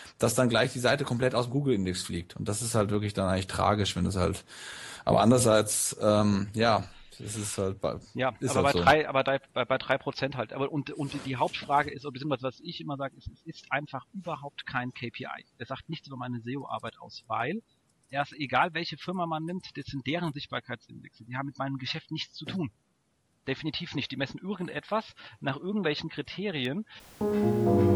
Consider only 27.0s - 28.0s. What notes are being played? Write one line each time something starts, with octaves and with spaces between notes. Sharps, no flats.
G#3
A#2
G2